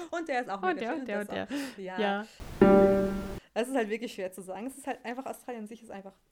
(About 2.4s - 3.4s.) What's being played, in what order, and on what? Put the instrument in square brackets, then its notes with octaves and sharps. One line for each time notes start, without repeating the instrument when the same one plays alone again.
[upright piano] G3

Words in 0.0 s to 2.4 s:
Und der ist auch Und der, schön. und der, und der. auch- Ja, Ja.